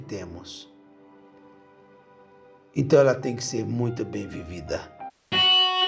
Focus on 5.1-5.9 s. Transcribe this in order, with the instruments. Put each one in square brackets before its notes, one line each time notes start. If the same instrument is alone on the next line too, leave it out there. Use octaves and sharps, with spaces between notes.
[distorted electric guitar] F#4